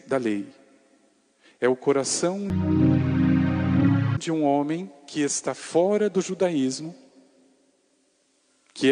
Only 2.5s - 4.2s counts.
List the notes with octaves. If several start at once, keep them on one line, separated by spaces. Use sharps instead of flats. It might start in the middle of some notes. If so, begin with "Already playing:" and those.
Already playing: F#2 D#3 F#3 D#4
C3 C4
C3 C4
A2 C#3 F3 C#4